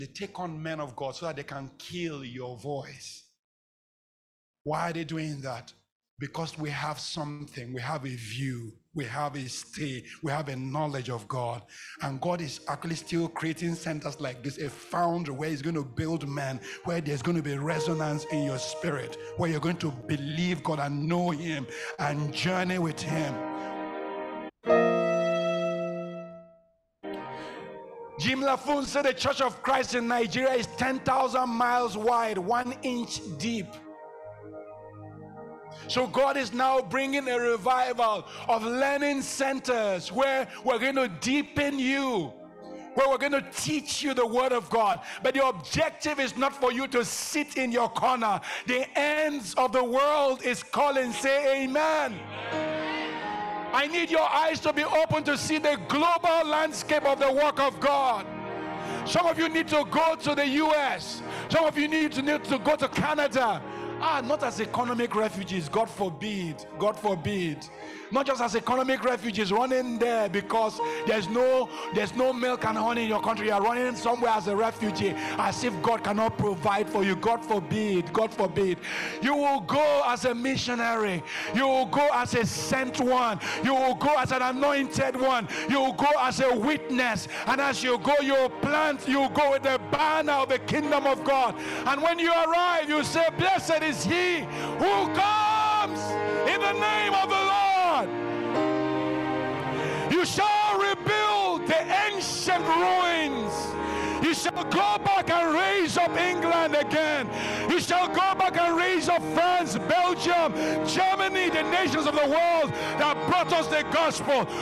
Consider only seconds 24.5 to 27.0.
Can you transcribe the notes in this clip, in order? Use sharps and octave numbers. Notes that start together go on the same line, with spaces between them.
F3 A#3 F4 D#5 E5